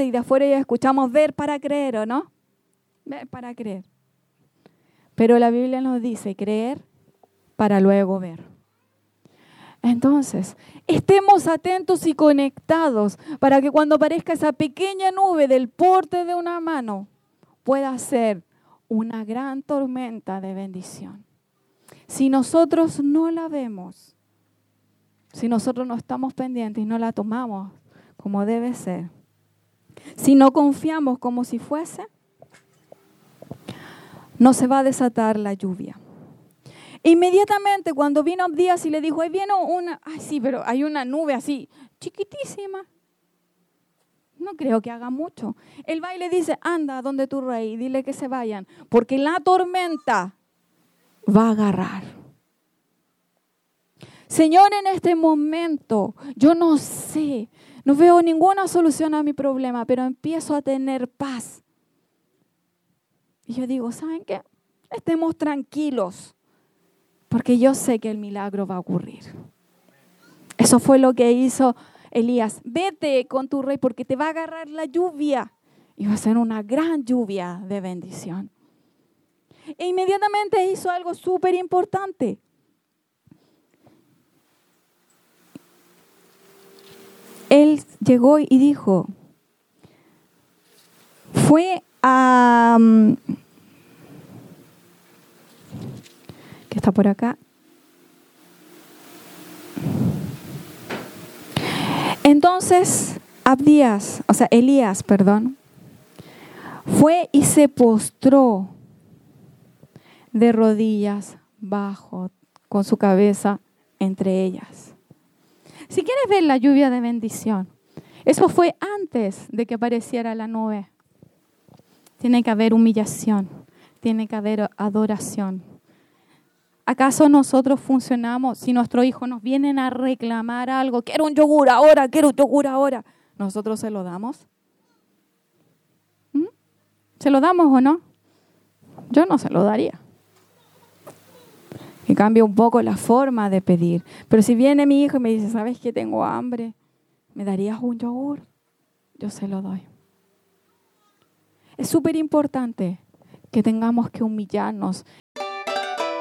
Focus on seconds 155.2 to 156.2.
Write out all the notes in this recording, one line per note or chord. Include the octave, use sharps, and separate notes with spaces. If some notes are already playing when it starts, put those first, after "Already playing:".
G4 D5
G4 D5 E5
G5
F#5
E4 B4 D5 E5